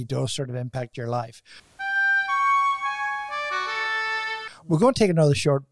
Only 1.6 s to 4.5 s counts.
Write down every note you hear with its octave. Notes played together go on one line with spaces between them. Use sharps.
G5
C#6
G#5
D5
F#4
A4